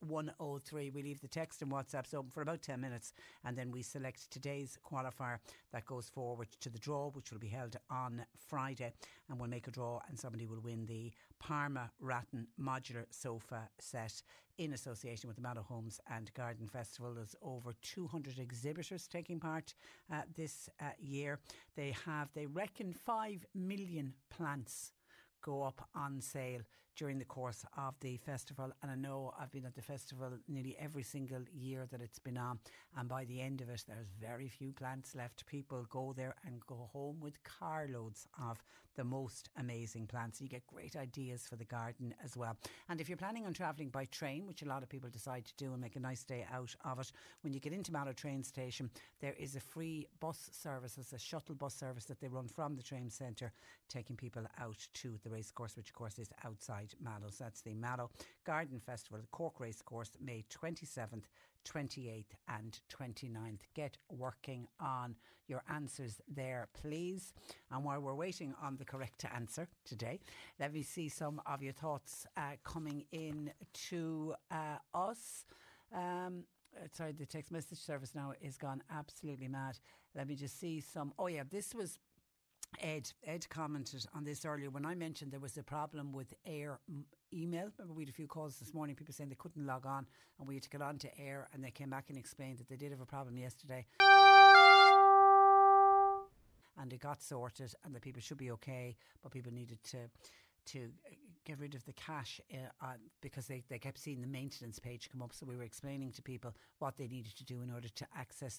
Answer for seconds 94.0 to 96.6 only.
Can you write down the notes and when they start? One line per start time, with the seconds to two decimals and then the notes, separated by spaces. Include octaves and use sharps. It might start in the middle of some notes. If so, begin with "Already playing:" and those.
Already playing: G4 G5
94.55 F5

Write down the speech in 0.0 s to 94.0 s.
103. We leave the text and WhatsApps open for about 10 minutes and then we select today's qualifier that goes forward to the draw, which will be held on Friday. And we'll make a draw and somebody will win the Parma Rattan modular sofa set in association with the Mallow Homes and Garden Festival. There's over 200 exhibitors taking part uh, this uh, year. They have, they reckon, 5 million plants go up on sale during the course of the festival. And I know I've been at the festival nearly every single year that it's been on. And by the end of it, there's very few plants left. People go there and go home with carloads of the most amazing plants. You get great ideas for the garden as well. And if you're planning on travelling by train, which a lot of people decide to do and make a nice day out of it, when you get into Mallow train station, there is a free bus service, it's a shuttle bus service that they run from the train centre, taking people out to the racecourse, which of course is outside Mallow. So that's the Mallow Garden Festival, Cork Racecourse, May 27th, 28th, and 29th. Get working on your answers there, please. And while we're waiting on the correct answer today, let me see some of your thoughts uh, coming in to uh, us. Um, sorry, the text message service now is gone absolutely mad. Let me just see some. Oh, yeah, this was Ed, Ed commented on this earlier when I mentioned there was a problem with Eir email. Remember, we had a few calls this morning, people saying they couldn't log on, and we had to get on to Eir and they came back and explained that they did have a problem yesterday,